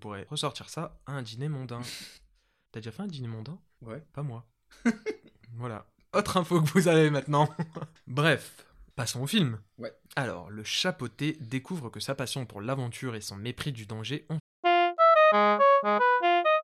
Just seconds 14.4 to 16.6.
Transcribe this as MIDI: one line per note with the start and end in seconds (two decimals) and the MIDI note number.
14.65 14.88 65
14.99 15.11 76
15.16 15.28 75
15.32 15.54 56
15.59 15.77 73
15.84 15.95 56
15.99 16.17 71
16.22 16.39 65
16.45 16.57 75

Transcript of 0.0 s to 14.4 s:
pourrez ressortir ça à un dîner mondain. T'as déjà fait un dîner mondain? Ouais. Pas moi. voilà. Autre info que vous avez maintenant. Bref, passons au film. Ouais. Alors, le chapeauté découvre que sa passion pour l'aventure et son mépris du danger ont